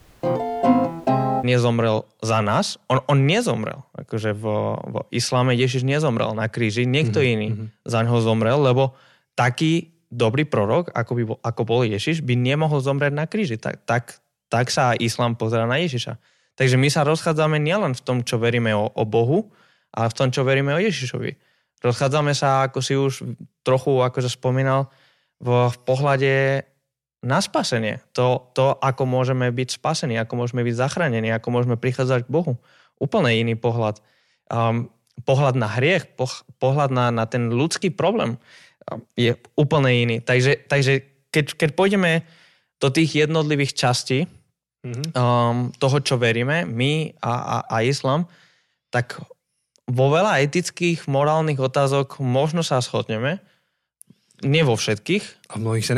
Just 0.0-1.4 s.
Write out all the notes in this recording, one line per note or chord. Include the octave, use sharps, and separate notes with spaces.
B2 D#3 F3
A4 F5
G#2 D#3 B3 C4 C5 F5
E3
C3 G#3 C4 D#5 E5 G#5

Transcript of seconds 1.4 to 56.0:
nezomrel za nás, on, on nezomrel. Akože v, v isláme Ježiš nezomrel na kríži, niekto mm-hmm. iný za ňoho zomrel, lebo taký dobrý prorok, ako, by bol, ako bol Ježiš, by nemohol zomrieť na kríži. Tak, tak, tak sa islám pozera na Ježiša. Takže my sa rozchádzame nielen v tom, čo veríme o, o Bohu, ale v tom, čo veríme o Ježišovi. Rozchádzame sa, ako si už trochu akože spomínal, v, v pohľade na spasenie. To, to, ako môžeme byť spasení, ako môžeme byť zachránení, ako môžeme prichádzať k Bohu. Úplne iný pohľad. Um, pohľad na hriech, poh, pohľad na, na ten ľudský problém je úplne iný. Takže, takže keď, keď pôjdeme do tých jednotlivých častí mm-hmm. um, toho, čo veríme, my a, a, a islam, tak vo veľa etických, morálnych otázok možno sa shodneme, nie vo všetkých. A mnohých sa